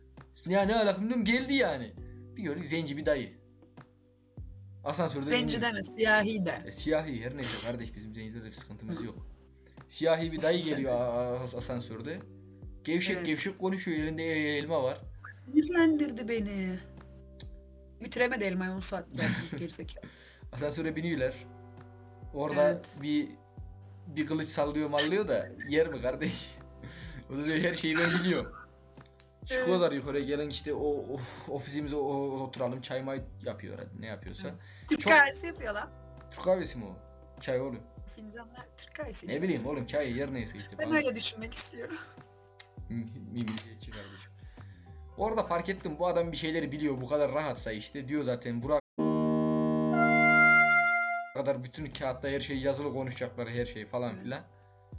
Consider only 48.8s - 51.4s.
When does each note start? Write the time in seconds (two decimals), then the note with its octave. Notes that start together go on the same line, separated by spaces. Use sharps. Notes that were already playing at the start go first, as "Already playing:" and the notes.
48.98 D#2
49.94 F5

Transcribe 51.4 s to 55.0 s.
kadar bütün kağıtta her şey yazılı konuşacakları her şey falan filan.